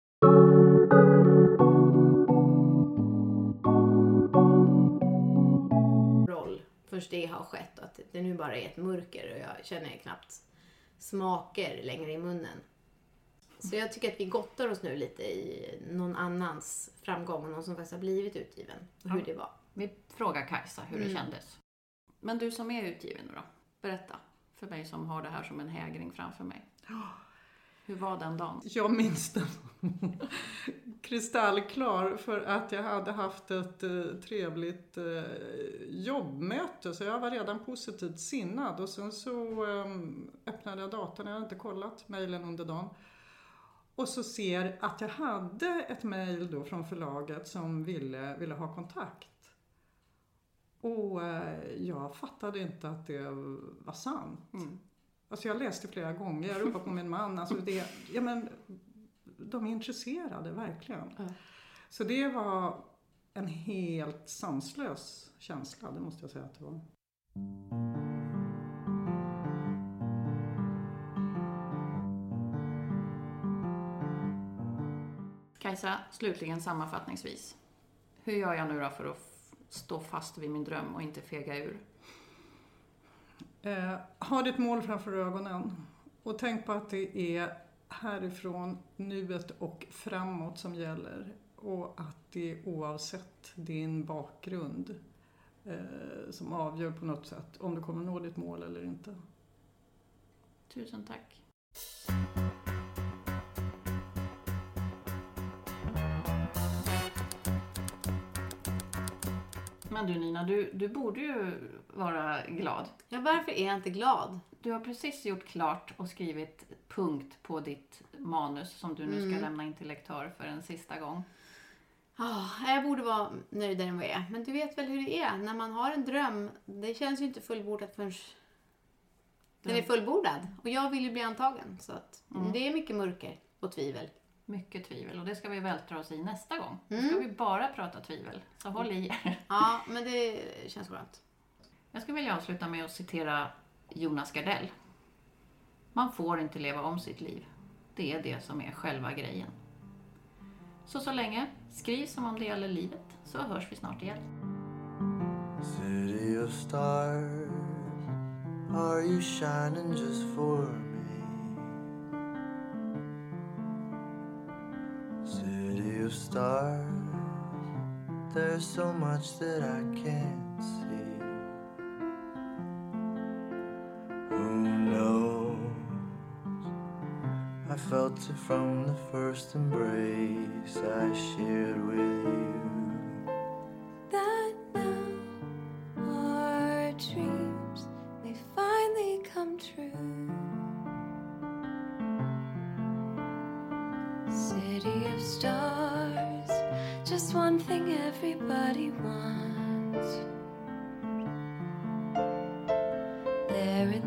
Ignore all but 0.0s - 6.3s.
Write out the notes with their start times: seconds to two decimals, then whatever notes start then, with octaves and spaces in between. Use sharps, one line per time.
0.22 D3 F#3 C#4 F#4 A4
0.91 D3 F#3 C#4 G#4 B4
1.25 F#4 A4
1.59 C#3 E3 B3 D4 F#4
1.93 D4 F#4
2.28 C#3 E3 B3 D4
2.97 A2 G#3 B3
3.64 A2 G#3 B3 D4 F#4
4.33 C#3 F#3 B3 D4 F#4
4.67 D4
5.01 C#3 F#3 B3
5.36 C#4
5.71 B2 A3 C#4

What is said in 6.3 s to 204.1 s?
roll först det har skett och att det nu bara är ett mörker och jag känner knappt smaker längre i munnen. Så jag tycker att vi gottar oss nu lite i någon annans framgång och någon som faktiskt har blivit utgiven. och Hur Ja. det var. Vi frågar Kajsa hur Mm. det kändes. Men du som är utgiven nu då, berätta för mig som har det här som en hägring framför mig. Hur var den dagen? Jag minns den kristallklar för att jag hade haft ett eh, trevligt eh, jobbmöte så jag var redan positivt sinnad och sen så eh, öppnade jag datorn, jag hade inte kollat mejlen under dagen. Och så ser att jag hade ett mejl då från förlaget som ville, ville ha kontakt. Och eh, jag fattade inte att det var sant. Alltså jag läste flera gånger, jag ropade på min man. Alltså det, ja men, de är intresserade, verkligen. Ja. Så det var en helt sanslös känsla, det måste jag säga att det var. Kajsa, slutligen sammanfattningsvis. Hur gör jag nu då för att stå fast vid min dröm och inte fega ur? Eh, ha ditt mål framför ögonen och tänk på att det är härifrån, nuet och framåt som gäller och att det är oavsett din bakgrund eh, som avgör på något sätt om du kommer nå ditt mål eller inte. Tusen tack. Men du Nina, du, du borde ju vara glad. Ja, varför är jag inte glad? Du har precis gjort klart och skrivit punkt på ditt manus som du nu ska lämna in till lektör för en sista gång. Ah, jag borde vara nöjdare än vad jag är. Men du vet väl hur det är? När man har en dröm, det känns ju inte fullbordat förrän den är fullbordad. Och jag vill ju bli antagen. Så att det är mycket mörker och tvivel. Mycket tvivel och det ska vi vältra oss i nästa gång. Då ska vi bara prata tvivel. Så håll i er. Ja, men det känns skönt. Jag skulle vilja avsluta med att citera Jonas Gardell. Man får inte leva om sitt liv. Det är det som är själva grejen. Så så länge, skriv som om det gäller livet, så hörs vi snart igen. City of stars, are you shining just for me? Stars, there's so much that I can't see. Who knows? I felt it from the first embrace I shared with you. In